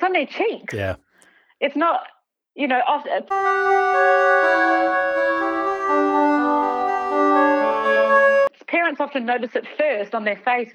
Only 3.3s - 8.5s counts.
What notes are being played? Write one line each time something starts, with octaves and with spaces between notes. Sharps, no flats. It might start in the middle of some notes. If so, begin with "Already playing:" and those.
Already playing: G4
F#5
G4
C#5
F#5
E4
C#5
C#5
E4
G4
G4
D4
D4
B3
G4
G4
D4
C#5
A3
C#5
C#5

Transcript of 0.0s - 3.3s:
on their cheeks. Yeah. It's not, you know, often,